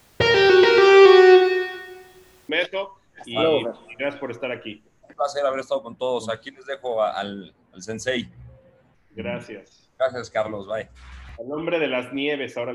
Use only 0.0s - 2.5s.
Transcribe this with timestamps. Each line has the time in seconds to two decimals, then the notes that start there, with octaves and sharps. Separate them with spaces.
0.21 A#4
0.34 G4
0.49 F#4
0.63 A#4
0.78 G4
1.06 F#4